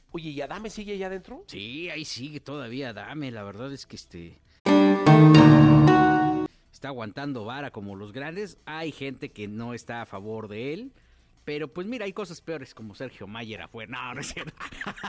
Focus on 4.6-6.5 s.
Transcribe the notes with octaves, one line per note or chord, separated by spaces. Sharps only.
G3 D4
D#3 A3
D2 A#2 A#5
F#4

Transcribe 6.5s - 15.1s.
está aguantando vara como los grandes. Hay gente que no está a favor de él. Pero pues mira, hay cosas peores como Sergio Mayer afuera. No, no es cierto.